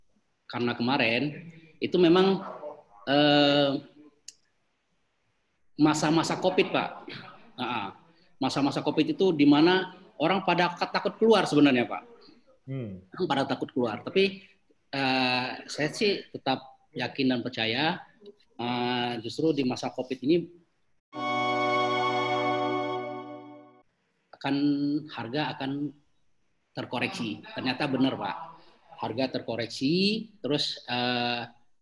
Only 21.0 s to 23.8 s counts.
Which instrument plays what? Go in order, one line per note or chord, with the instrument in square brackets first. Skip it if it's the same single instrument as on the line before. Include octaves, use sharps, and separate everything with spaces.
[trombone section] B2 D4 [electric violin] F#5 C#6